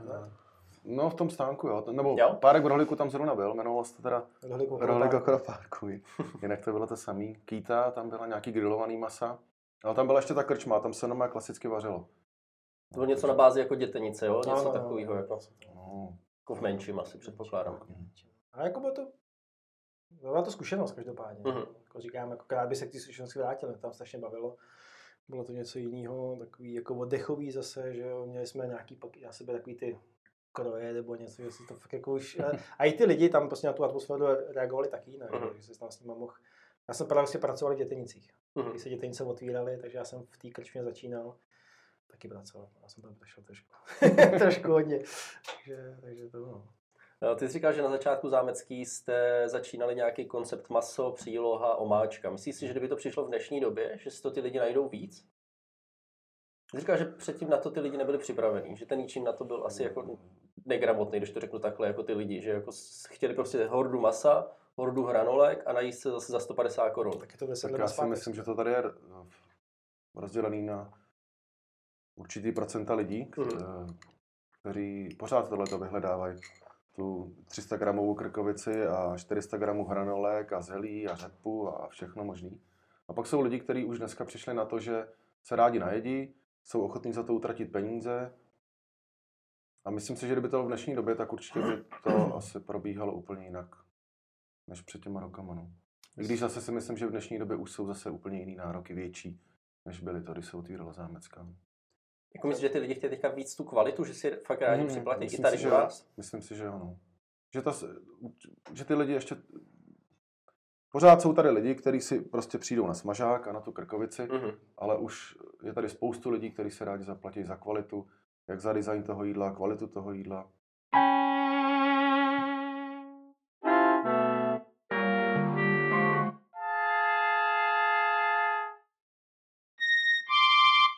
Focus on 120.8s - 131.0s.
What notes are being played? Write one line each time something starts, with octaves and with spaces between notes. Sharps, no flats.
C#4 G5 G#5 B5
C#4 E4 F4 G4 A4 C5
B2 A3 E5
A#2 F#3 G3 A#4
D3
G4
F3 G#3 C6 C#6
F#4
G#4 F5 A5
A#6
C6 D6